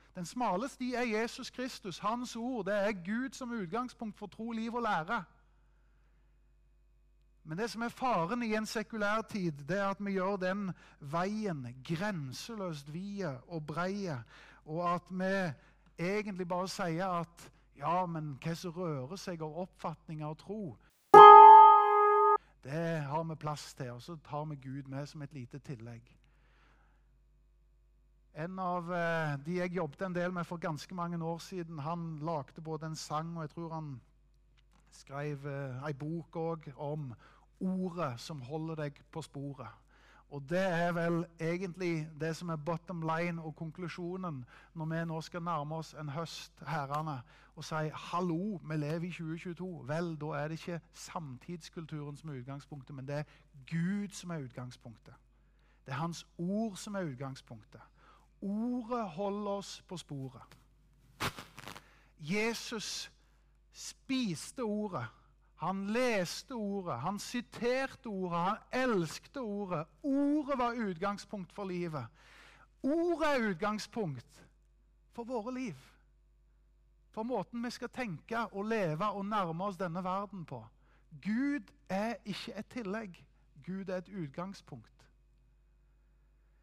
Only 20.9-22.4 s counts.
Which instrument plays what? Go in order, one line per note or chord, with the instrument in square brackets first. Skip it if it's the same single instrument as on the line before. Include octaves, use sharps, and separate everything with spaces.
[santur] G#4 A5 C6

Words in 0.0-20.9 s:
Den smale sti er Jesus Kristus, hans ord. Det er Gud som utgangspunkt for tro, liv og lære. Men det som er faren i en sekulær tid, det er at vi gjør den veien grenseløst vid og breie, og at vi egentlig bare sier at ja, men hva som rører seg av oppfatninger og tro,